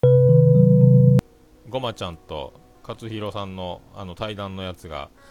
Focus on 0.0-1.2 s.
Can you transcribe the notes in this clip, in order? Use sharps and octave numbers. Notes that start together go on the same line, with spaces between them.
C3 B4
D#3
F#3
C3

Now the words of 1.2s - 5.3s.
ごまちゃんと、勝弘さんの、あの、対談のやつが、